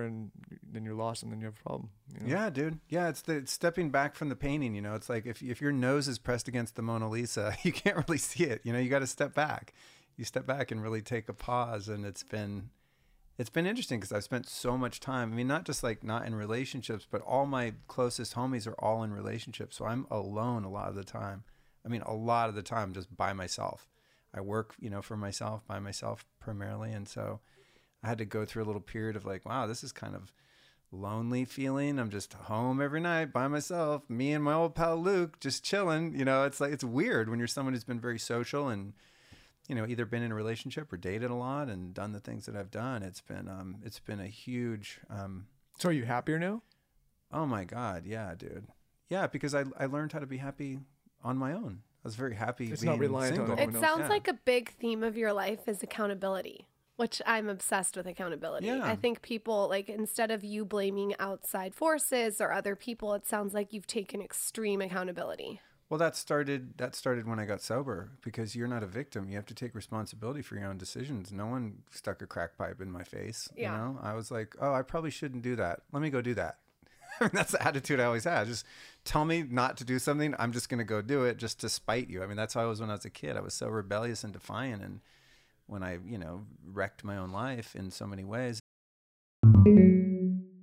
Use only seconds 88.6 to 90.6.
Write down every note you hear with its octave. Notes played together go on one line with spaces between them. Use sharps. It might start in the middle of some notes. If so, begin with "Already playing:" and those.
A2
G2
G#3
F#3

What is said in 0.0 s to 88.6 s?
and then you're lost, and then you have a problem. you know? Yeah, dude. Yeah, it's the it's stepping back from the painting. You know, it's like if if your nose is pressed against the Mona Lisa, you can't really see it. You know, you got to step back. You step back and really take a pause. And it's been it's been interesting because I've spent so much time. I mean, not just like not in relationships, but all my closest homies are all in relationships. So I'm alone a lot of the time. I mean, a lot of the time just by myself. I work, you know, for myself, by myself primarily, and so I had to go through a little period of like, wow, this is kind of lonely feeling. I'm just home every night by myself, me and my old pal Luke just chilling. You know, it's like it's weird when you're someone who's been very social and you know either been in a relationship or dated a lot and done the things that I've done. It's been um it's been a huge um So are you happier now? oh my god, yeah, dude. Yeah, because I I learned how to be happy on my own. I was very happy It's being not reliant single. anyone It sounds Yeah. like a big theme of your life is accountability, which I'm obsessed with accountability. Yeah. I think people like instead of you blaming outside forces or other people, it sounds like you've taken extreme accountability. Well, that started that started when I got sober because you're not a victim. You have to take responsibility for your own decisions. No one stuck a crack pipe in my face. Yeah. You know, I was like, oh, I probably shouldn't do that. Let me go do that. that's the attitude I always had. Just tell me not to do something. I'm just going to go do it just to spite you. I mean, that's how I was when I was a kid. I was so rebellious and defiant. And when I, you know, wrecked my own life in so many ways.